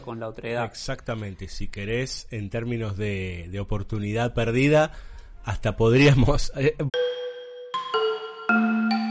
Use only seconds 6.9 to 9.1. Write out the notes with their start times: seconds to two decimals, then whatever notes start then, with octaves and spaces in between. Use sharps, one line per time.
6.94 B4
7.74 C6
7.94 A4
8.49 A3
8.91 G5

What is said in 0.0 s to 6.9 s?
con la otra edad. Exactamente, si querés, en términos de, de oportunidad perdida, hasta podríamos eh,